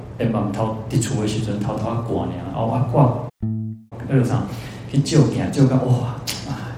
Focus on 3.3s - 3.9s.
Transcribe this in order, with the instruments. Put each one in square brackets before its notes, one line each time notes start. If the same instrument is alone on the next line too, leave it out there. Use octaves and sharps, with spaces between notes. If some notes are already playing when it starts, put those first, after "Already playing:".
[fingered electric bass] A2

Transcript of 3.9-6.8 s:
那个啥。去照镜，照到哇啊！